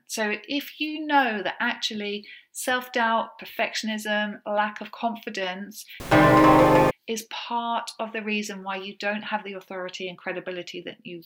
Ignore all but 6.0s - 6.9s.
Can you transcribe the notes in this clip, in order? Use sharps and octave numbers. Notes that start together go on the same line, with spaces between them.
C3 D#3 G3 G#3 C4
G3
F#3
F3
F3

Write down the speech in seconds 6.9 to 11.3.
is part of the reason why you don't have the authority and credibility that you